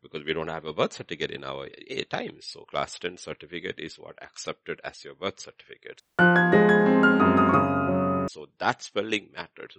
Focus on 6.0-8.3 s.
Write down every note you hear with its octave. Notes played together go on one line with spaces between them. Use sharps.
F3 F#6
G#6
G#3 A#6
G#6
C4
F6
F#2 D#6
D#6
C#6
C#3 D#6
F#3